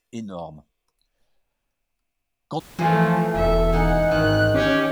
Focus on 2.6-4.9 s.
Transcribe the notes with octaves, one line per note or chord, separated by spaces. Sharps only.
E3 F3 A3
E1 A4 E5
E3 D#4 F#5
G#1 D#3 F#6
C#4 G4 C#5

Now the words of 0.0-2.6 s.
énorme. Quand